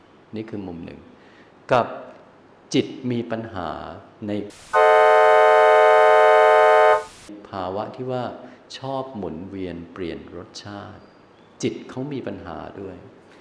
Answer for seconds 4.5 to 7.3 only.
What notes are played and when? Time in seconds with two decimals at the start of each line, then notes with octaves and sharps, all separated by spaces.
4.74 A4 C5 D#5 F#5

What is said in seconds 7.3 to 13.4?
ภาวะที่ว่าชอบหมุนเวียนเปลี่ยนรสชาติจิตเขามีปัญหาด้วย